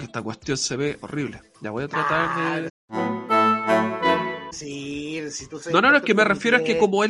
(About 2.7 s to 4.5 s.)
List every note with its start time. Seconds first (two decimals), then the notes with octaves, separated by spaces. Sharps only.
2.92 A2 F#3 B3
3.29 A2 A3 A4
3.65 A2 F#3 A3
4.02 F#2 E3 A3 B4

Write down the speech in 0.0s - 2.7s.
Esta cuestión se ve horrible. Ya voy a tratar Ah, de.